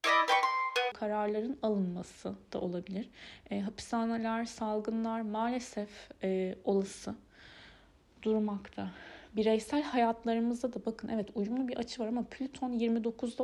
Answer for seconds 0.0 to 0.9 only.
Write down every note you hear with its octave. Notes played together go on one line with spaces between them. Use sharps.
E4 D5 D#5 B5
B4 G5 B5 C#6
C6
B3